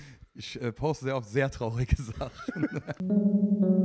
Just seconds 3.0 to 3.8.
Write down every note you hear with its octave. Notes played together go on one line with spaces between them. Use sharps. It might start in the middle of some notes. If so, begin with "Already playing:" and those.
Already playing: F#3
G#3
G3
F#3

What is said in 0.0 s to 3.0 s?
Ich äh, poste sehr oft sehr traurige Sachen.